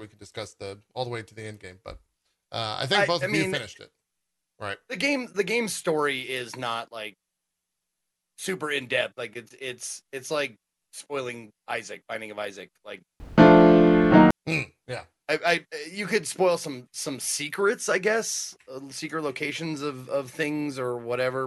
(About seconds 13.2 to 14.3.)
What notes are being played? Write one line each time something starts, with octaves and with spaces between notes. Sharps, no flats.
F3 A3 D4 F4
D#3 F#3 A#3 D#4